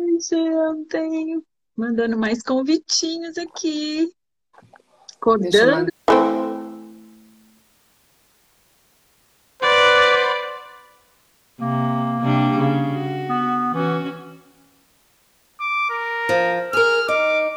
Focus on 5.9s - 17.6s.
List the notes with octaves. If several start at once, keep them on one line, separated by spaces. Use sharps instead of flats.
E3 A3 C4
B4 C5 D5 F#5
C3 A#3
C3 G3 D4
C#3
F#4
B3
E3 C#4 F#4
D6
A#4
F3
G#4 A#4 F6
D#4 D6